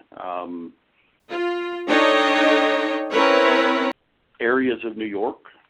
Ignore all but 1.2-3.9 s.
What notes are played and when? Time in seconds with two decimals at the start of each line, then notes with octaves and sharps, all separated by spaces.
1.30 F4
1.88 D4 D#4 A4 C#5 D#5 G5
3.11 C4 C#4 E4 A#4 B4 C#5